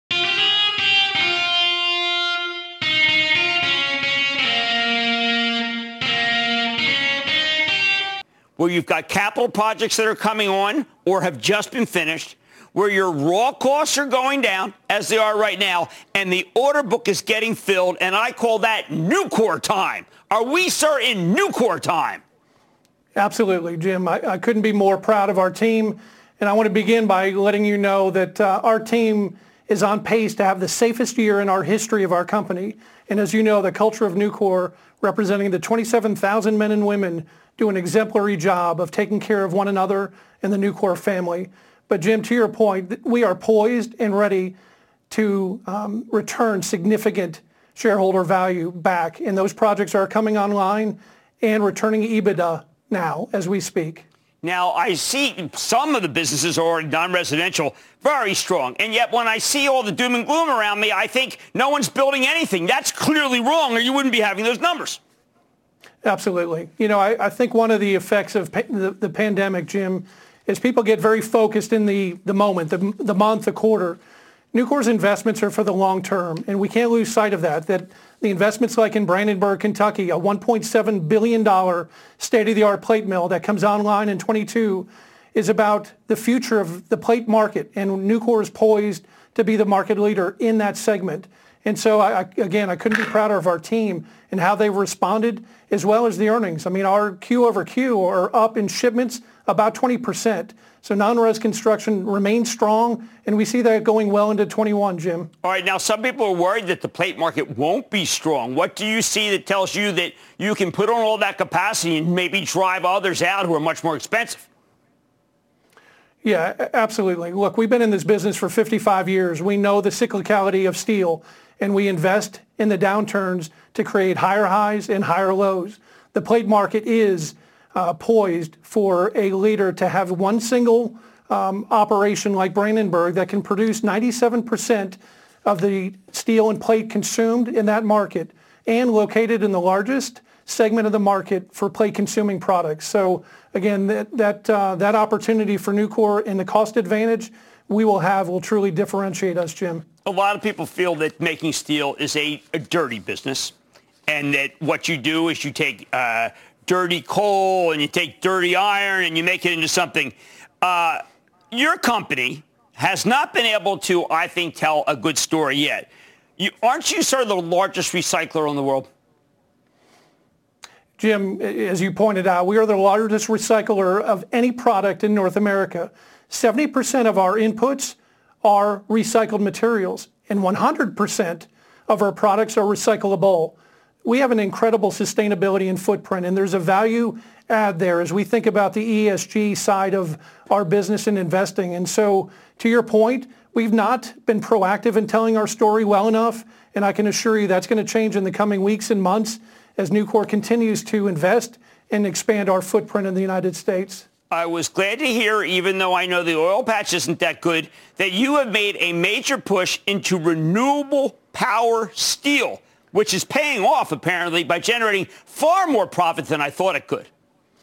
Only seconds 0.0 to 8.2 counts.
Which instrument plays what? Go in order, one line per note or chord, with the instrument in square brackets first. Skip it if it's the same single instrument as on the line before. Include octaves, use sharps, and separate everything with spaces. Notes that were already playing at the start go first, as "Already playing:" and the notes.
[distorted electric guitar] F4
G4
G#4
G4
D#4
F4
D#4
D#4
F4
C#4
C#4
C4
A#3
C4
A#3
D#4
C#4
D#4
G4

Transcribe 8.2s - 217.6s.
where you've got capital projects that are coming on or have just been finished, where your raw costs are going down, as they are right now, and the order book is getting filled, and I call that Nucor time. Are we, sir, in Nucor time? Absolutely, Jim. I, I, couldn't be more proud of our team. And I want to begin by letting you know that uh, our team is on pace to have the safest year in our history of our company. And as you know, the culture of Nucor representing the 27,000 men and women do an exemplary job of taking care of one another in the Nucor family. But Jim, to your point, we are poised and ready to um, return significant shareholder value back. And those projects are coming online and returning EBITDA now as we speak. Now, I see some of the businesses are already non-residential very strong. And yet when I see all the doom and gloom around me, I think no one's building anything. That's clearly wrong or you wouldn't be having those numbers. Absolutely. You know, I, I think one of the effects of pa- the, the, pandemic, Jim, is people get very focused in the, the moment, the, the month, the quarter. Nucor's investments are for the long term, and we can't lose sight of that, that the investments like in Brandenburg, Kentucky, a $1.7 billion state-of-the-art plate mill that comes online in 22 is about the future of the plate market, and Nucor is poised to be the market leader in that segment. And so, I, again, I couldn't be prouder of our team and how they've responded, as well as the earnings. I mean, our Q over Q are up in shipments about 20%. So non-res construction remains strong, and we see that going well into 21, Jim. All right, now some people are worried that the plate market won't be strong. What do you see that tells you that you can put on all that capacity and maybe drive others out who are much more expensive? Yeah, absolutely. Look, we've been in this business for 55 years. We know the cyclicality of steel, and we invest in the downturns to create higher highs and higher lows. The plate market is uh, poised for a leader to have one single um, operation like Brandenburg that can produce 97% of the steel and plate consumed in that market and located in the largest segment of the market for plate consuming products. So again, that that, uh, that opportunity for Nucor and the cost advantage we will have will truly differentiate us, Jim. A lot of people feel that making steel is a, a dirty business and that what you do is you take uh, dirty coal and you take dirty iron and you make it into something. Uh, your company has not been able to, I think, tell a good story yet. You, aren't you sort of the largest recycler in the world? Jim, as you pointed out, we are the largest recycler of any product in North America. 70% of our inputs are recycled materials, and 100% of our products are recyclable we have an incredible sustainability and footprint, and there's a value add there as we think about the ESG side of our business and investing. And so, to your point, we've not been proactive in telling our story well enough, and I can assure you that's going to change in the coming weeks and months as Nucor continues to invest and expand our footprint in the United States. I was glad to hear, even though I know the oil patch isn't that good, that you have made a major push into renewable power steel which is paying off apparently by generating far more profit than I thought it could.